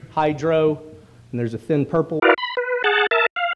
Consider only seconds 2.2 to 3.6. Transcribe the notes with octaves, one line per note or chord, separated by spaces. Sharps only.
E4 F#4 A#4 B4 D5 F5
B5
B4
G#4 F#5 A5
A#4 E5 A5
F5